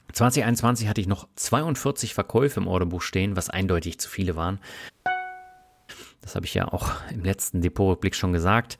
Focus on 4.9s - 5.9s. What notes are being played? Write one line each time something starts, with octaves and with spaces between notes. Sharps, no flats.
F#5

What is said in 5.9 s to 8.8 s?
Das habe ich ja auch im letzten Depotrückblick schon gesagt.